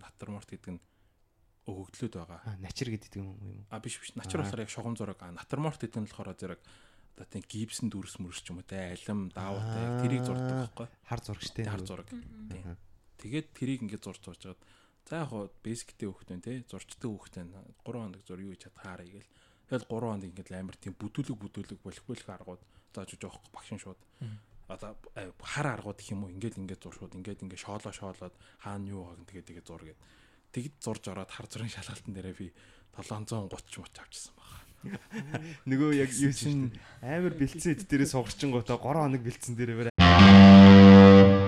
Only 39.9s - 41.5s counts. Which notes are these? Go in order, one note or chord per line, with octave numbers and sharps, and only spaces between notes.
F2
G2